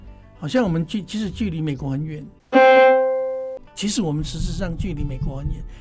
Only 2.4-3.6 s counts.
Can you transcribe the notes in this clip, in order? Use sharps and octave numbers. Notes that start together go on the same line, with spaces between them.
C4